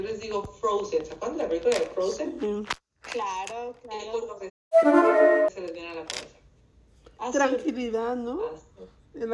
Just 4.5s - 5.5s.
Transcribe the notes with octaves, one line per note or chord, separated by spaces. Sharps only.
E5
D4
F4
A4
D#5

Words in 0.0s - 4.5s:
yo les digo Frozen, ¿se acuerdan de la película de Frozen? Sí. Claro, ¿Qué claro. color